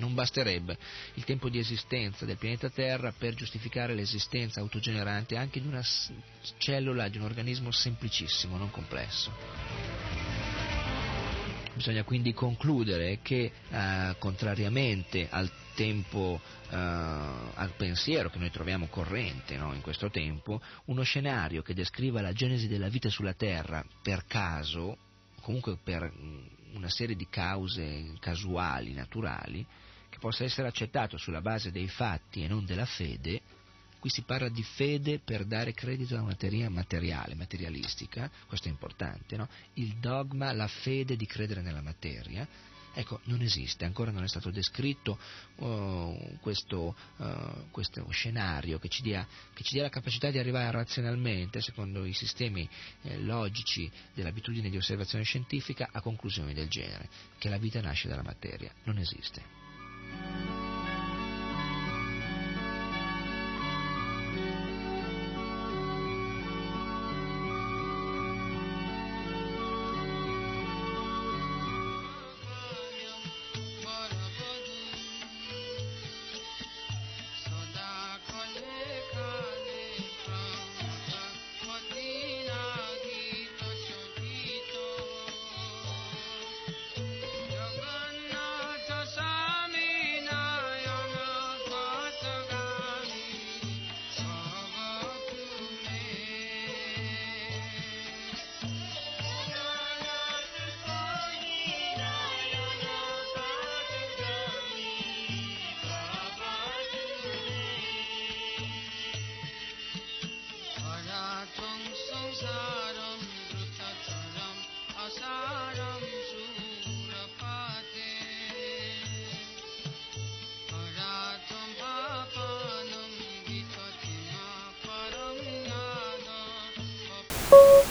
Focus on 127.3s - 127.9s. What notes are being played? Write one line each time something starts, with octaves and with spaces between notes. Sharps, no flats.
C#5